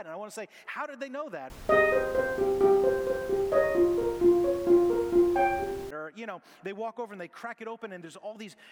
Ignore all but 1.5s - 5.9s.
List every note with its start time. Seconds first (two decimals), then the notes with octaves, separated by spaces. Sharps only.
1.69 G4 D#5
1.92 C5
2.15 C5
2.38 G4
2.61 G4
2.84 C5
3.07 C5
3.29 G4
3.52 C#5 D#5
3.75 F4
3.98 A#4
4.21 F4
4.44 C#5
4.67 F4
4.90 A#4
5.12 F4
5.35 C#5 G5
5.59 G4